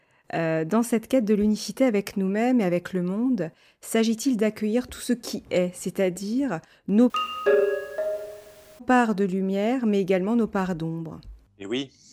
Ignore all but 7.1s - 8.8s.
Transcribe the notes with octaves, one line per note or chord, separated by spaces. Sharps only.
D#6 F7
G4 G#4 C#5 D5 G#6
D#5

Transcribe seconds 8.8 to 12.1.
parts de lumière, mais également nos parts d'ombre? Et oui,